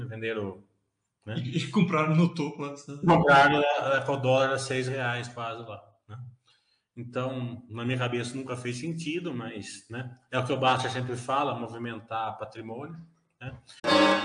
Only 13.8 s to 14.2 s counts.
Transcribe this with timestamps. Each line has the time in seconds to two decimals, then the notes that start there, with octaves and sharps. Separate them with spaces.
13.84 A#2
13.87 C#4
13.90 G2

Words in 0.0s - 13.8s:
Venderam né? E compraram no topo. Né? Compraram é, com o dólar a seis reais quase lá. Né? Então, na minha cabeça nunca fez sentido, mas né, é o que o Basta sempre fala, movimentar patrimônio. Né?